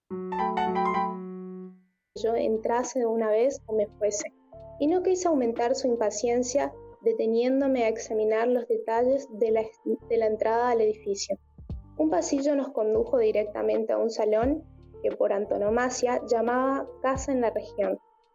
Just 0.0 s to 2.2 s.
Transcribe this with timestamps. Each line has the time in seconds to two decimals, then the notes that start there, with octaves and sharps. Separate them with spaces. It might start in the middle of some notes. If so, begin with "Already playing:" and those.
0.10 F#3
0.32 A5
0.39 A3 G5 B5
0.57 F#5 A5
0.67 F#3
0.75 G5 B5
0.85 C6
0.94 F#3 G5 B5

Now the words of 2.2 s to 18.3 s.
yo entrase de una vez o me fuese, y no quise aumentar su impaciencia deteniéndome a examinar los detalles de la, entrada al edificio. Un pasillo nos condujo directamente a un salón que por antonomasia llamaba casa en la región,